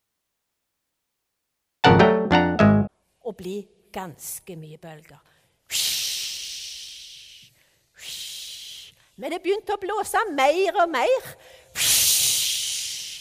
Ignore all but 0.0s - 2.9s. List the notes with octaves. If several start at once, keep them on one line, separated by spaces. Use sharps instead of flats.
G#1 F2 C#3 A#4 F#5 A5
F#3 G3 A3 G5 A#5
F2 D4 F#5 A#5
G#1 G#3 E5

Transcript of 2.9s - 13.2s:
og bli ganske mye bølger. Men det begynte å blåse mer og mer.